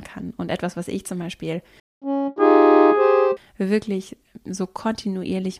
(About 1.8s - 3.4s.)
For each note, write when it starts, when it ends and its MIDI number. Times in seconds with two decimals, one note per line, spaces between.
2.04 2.27 61
2.39 2.91 63
2.39 2.91 65
2.39 2.91 67
2.39 3.27 68
2.98 3.31 67
2.98 3.31 72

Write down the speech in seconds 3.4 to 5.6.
wirklich so kontinuierlich